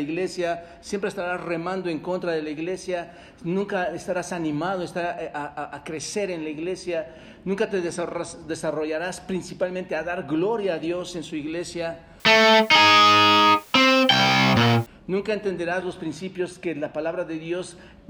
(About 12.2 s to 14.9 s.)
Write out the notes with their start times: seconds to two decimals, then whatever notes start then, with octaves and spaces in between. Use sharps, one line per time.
12.26 A3
12.71 D#4 G#4
13.75 C4
14.10 C2 G5
14.57 A#2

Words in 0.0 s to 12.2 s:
iglesia, siempre estarás remando en contra de la iglesia, nunca estarás animado a, crecer en la iglesia, nunca te desarrollarás principalmente a dar gloria a Dios en su iglesia,